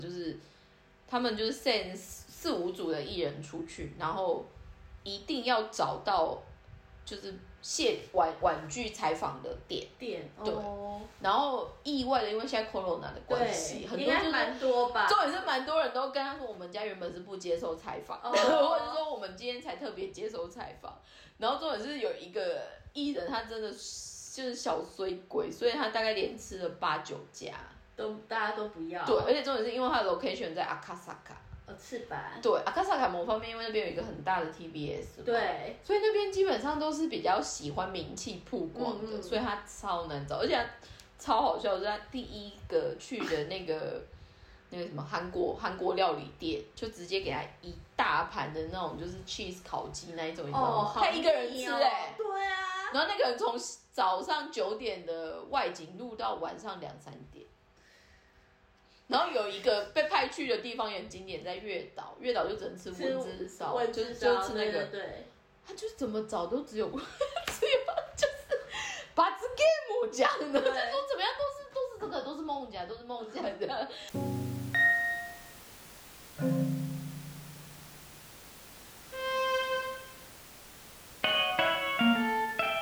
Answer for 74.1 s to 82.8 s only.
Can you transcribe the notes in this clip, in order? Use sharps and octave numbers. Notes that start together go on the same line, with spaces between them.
G2 B2 C#4
F5 A#6
D3 D#3 F3 F#3 C4 C5
C5
C#5 D#5 F#5
E4 C#5 E5 F#5
C#5
A#3 F5
A4
E5 G5